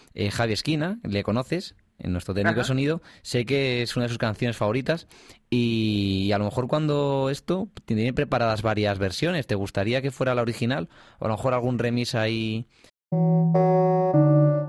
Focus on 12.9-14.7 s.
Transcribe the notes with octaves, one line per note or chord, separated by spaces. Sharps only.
E3 F#3
F#3
D3 D4 D#4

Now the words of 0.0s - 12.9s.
eh, Javi Esquina, ¿le conoces? En nuestro técnico de sonido, sé que es una de sus canciones favoritas y a lo mejor cuando esto tiene preparadas varias versiones, ¿te gustaría que fuera la original o a lo mejor algún remix ahí